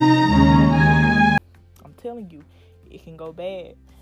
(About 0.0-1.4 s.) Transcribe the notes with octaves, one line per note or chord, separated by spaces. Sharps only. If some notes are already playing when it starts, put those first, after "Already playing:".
Already playing: C3 F3 D#4 A#5
D#2 C#3 G#3 C#4
D#2 D#3 G#3 G#5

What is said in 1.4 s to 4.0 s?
I'm telling you, it can go bad.